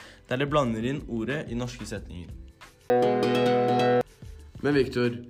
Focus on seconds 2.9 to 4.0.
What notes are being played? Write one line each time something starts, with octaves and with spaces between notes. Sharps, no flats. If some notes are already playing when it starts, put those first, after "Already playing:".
Already playing: B2
G#3
B2 D#5
E5
G#3 F#5
B2
E5